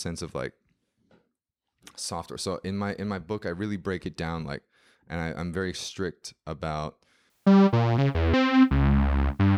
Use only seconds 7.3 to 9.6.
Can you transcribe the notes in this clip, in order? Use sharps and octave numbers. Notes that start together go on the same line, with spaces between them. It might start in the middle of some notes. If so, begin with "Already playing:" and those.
G3
A#2
C#3
E2
C4
C#2
G2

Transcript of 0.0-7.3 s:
sense of like software so in my in my book i really break it down like and I, i'm very strict about